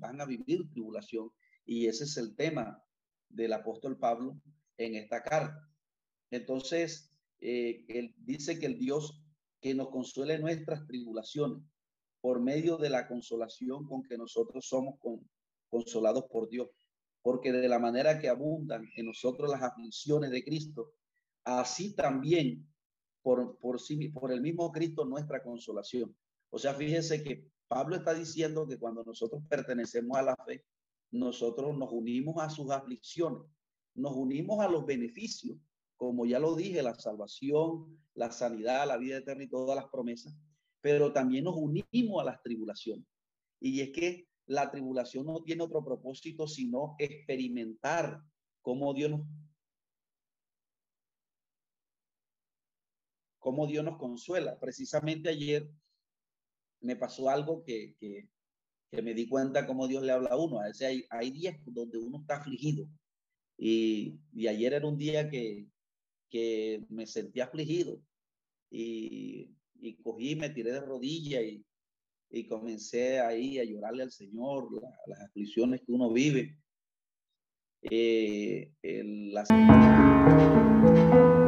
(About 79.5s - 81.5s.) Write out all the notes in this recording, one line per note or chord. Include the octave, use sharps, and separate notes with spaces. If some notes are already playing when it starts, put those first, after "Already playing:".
Already playing: A3
C#2
C#3
D#3
A3
E3
B3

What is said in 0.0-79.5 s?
van a vivir tribulación y ese es el tema del apóstol Pablo en esta carta. Entonces, eh, él dice que el Dios que nos consuele nuestras tribulaciones por medio de la consolación con que nosotros somos consolados por Dios, porque de la manera que abundan en nosotros las aflicciones de Cristo, así también por, por, sí, el mismo Cristo nuestra consolación. O sea, fíjese que Pablo está diciendo que cuando nosotros pertenecemos a la fe, nosotros nos unimos a sus aflicciones, nos unimos a los beneficios, como ya lo dije, la salvación, la sanidad, la vida eterna y todas las promesas, pero también nos unimos a las tribulaciones. Y es que la tribulación no tiene otro propósito sino experimentar cómo Dios nos cómo Dios nos consuela. Precisamente ayer me pasó algo que, que, me di cuenta cómo Dios le habla a uno. A veces hay, hay días donde uno está afligido. Y, y ayer era un día que, que me sentí afligido. Y, y cogí, me tiré de rodillas y, y comencé ahí a llorarle al Señor las aflicciones que uno vive, eh, las